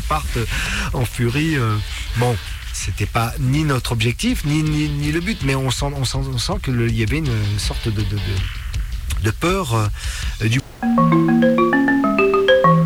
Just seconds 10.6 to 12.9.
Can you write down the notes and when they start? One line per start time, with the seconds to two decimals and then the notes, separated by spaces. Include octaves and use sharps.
10.83 A#3
10.98 E3
11.12 E4
11.28 A#3
11.42 C5
11.58 F4
11.73 C#4
11.88 C#4
12.04 G#3
12.19 G4
12.34 G4
12.48 C5
12.64 E3